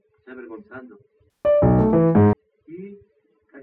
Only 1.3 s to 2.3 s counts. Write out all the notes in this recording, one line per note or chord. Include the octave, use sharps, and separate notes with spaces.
D5
B1
A3
E3
G#2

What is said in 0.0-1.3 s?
Está avergonzando.